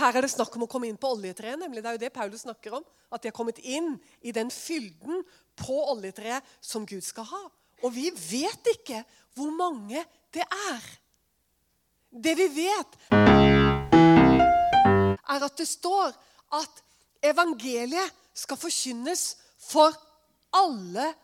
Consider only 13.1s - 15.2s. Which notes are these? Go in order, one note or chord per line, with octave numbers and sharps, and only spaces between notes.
G#2
C#2
E3
C2
F5
G5
G2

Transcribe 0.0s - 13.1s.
her er det snakk om å komme inn på oljetreet. nemlig. Det er jo det Paulus snakker om. At de har kommet inn i den fylden på oljetreet som Gud skal ha. Og vi vet ikke hvor mange det er. Det vi vet,